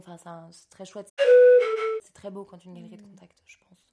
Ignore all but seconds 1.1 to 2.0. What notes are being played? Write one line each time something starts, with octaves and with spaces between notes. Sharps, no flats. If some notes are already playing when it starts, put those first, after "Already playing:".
C#5
B4
A4
A4